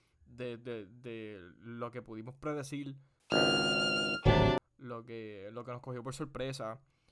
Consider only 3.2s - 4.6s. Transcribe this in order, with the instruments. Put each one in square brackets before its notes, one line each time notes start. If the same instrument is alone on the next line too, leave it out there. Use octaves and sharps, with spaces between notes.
[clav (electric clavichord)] G#1 C#2 [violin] F6
[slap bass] D1 G#1 [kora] C3 F#3 [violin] D4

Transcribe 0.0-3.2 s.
De, de, de lo que pudimos predecir,